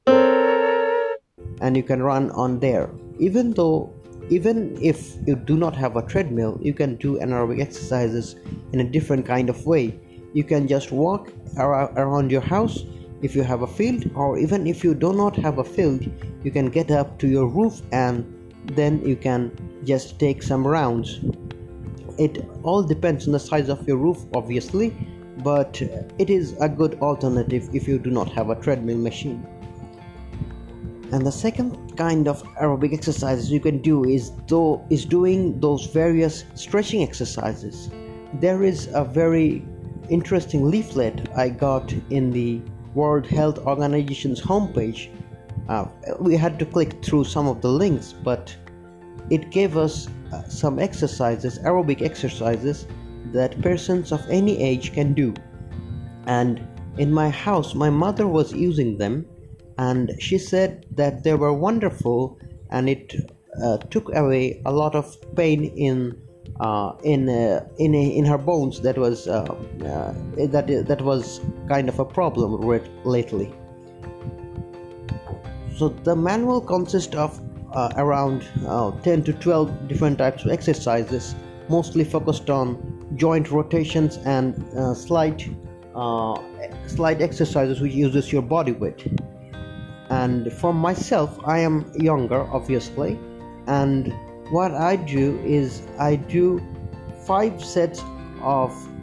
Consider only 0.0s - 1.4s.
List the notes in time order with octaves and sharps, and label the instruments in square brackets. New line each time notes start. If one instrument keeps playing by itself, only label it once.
[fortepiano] C4 [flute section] A4 A#4 C#5